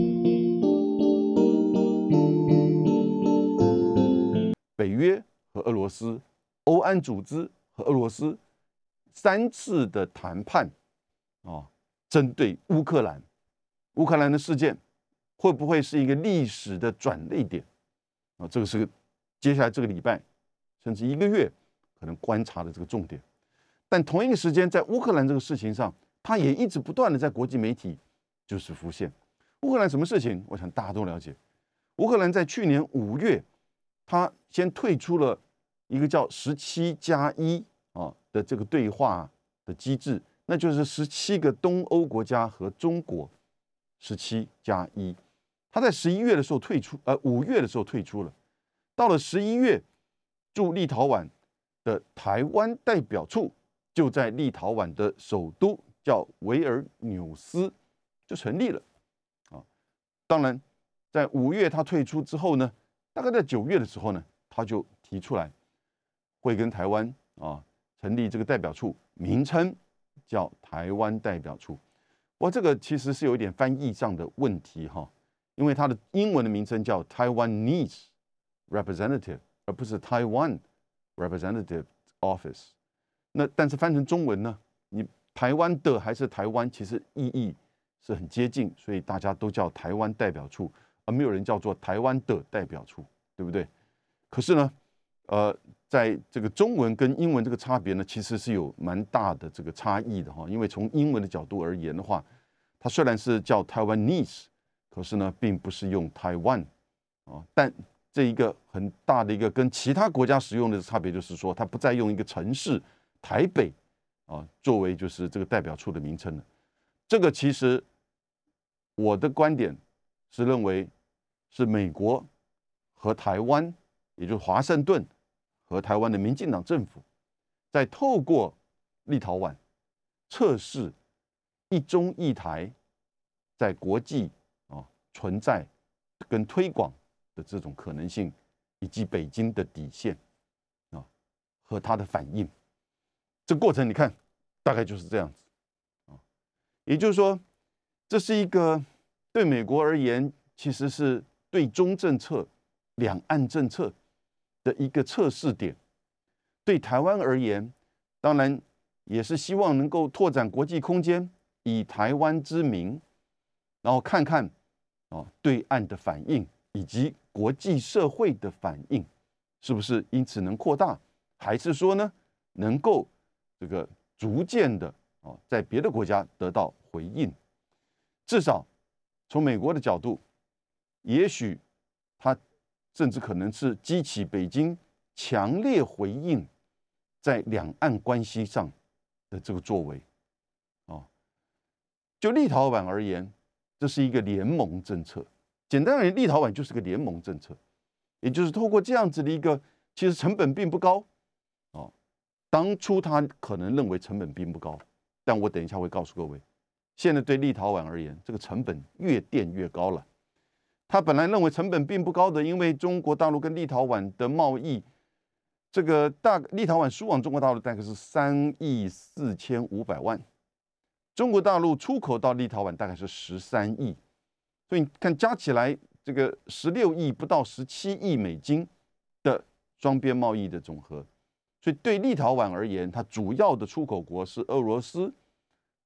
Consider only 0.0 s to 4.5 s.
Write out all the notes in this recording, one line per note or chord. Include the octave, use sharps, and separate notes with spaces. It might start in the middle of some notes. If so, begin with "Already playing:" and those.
Already playing: F3 A#3 F4
F3 A#3 F4
A3 D4 G4
A3 D4 G4
G3 A#3 D#4 G4 A#4
G3 A#3 D#4 G4 A#4
D#3 G3 D4 F4 A4
D#3 G3 D4 F4 A4
G3 A#3 D4 A4
G3 A#3 D4 A4
A2 G3 C4 F4 A4
A2 G3 C4 F4 A4
A2 F3 A3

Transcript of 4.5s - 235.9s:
北约和俄罗斯、欧安组织和俄罗斯三次的谈判啊，针对乌克兰，乌克兰的事件会不会是一个历史的转捩点啊？这个是接下来这个礼拜甚至一个月可能观察的这个重点。但同一个时间，在乌克兰这个事情上，它也一直不断的在国际媒体就是浮现。乌克兰什么事情？我想大家都了解。乌克兰在去年五月。他先退出了一个叫“十七加一”啊的这个对话的机制，那就是十七个东欧国家和中国“十七加一”。他在十一月的时候退出，呃，五月的时候退出了。到了十一月，驻立陶宛的台湾代表处就在立陶宛的首都叫维尔纽斯就成立了。啊，当然，在五月他退出之后呢。大概在九月的时候呢，他就提出来会跟台湾啊成立这个代表处，名称叫台湾代表处。我这个其实是有一点翻译上的问题哈，因为它的英文的名称叫 Taiwanese Representative，而不是 Taiwan Representative Office。那但是翻成中文呢，你台湾的还是台湾，其实意义是很接近，所以大家都叫台湾代表处。而没有人叫做台湾的代表处，对不对？可是呢，呃，在这个中文跟英文这个差别呢，其实是有蛮大的这个差异的哈。因为从英文的角度而言的话，它虽然是叫台湾 nese，可是呢，并不是用台湾啊。但这一个很大的一个跟其他国家使用的差别，就是说它不再用一个城市台北啊作为就是这个代表处的名称了。这个其实我的观点是认为。是美国和台湾，也就是华盛顿和台湾的民进党政府，在透过立陶宛测试一中一台在国际啊存在跟推广的这种可能性，以及北京的底线啊和它的反应。这过程你看，大概就是这样子啊，也就是说，这是一个对美国而言，其实是对中政策、两岸政策的一个测试点；对台湾而言，当然也是希望能够拓展国际空间，以台湾之名，然后看看啊对岸的反应以及国际社会的反应，是不是因此能扩大，还是说呢能够？这个逐渐的啊，在别的国家得到回应，至少从美国的角度，也许他甚至可能是激起北京强烈回应，在两岸关系上的这个作为啊。就立陶宛而言，这是一个联盟政策。简单而言，立陶宛就是个联盟政策，也就是透过这样子的一个，其实成本并不高。啊当初他可能认为成本并不高，但我等一下会告诉各位，现在对立陶宛而言，这个成本越垫越高了。他本来认为成本并不高的，因为中国大陆跟立陶宛的贸易，这个大立陶宛输往中国大陆大概是三亿四千五百万，中国大陆出口到立陶宛大概是十三亿，所以你看加起来这个十六亿不到十七亿美金的双边贸易的总和。所以对立陶宛而言，它主要的出口国是俄罗斯、